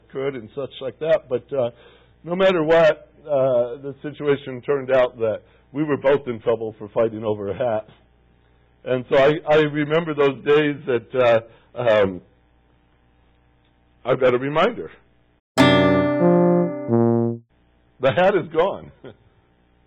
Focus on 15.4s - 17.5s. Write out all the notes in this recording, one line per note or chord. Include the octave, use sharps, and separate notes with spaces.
F#2 C3 D4
F3
A#2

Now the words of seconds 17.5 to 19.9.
The hat is gone.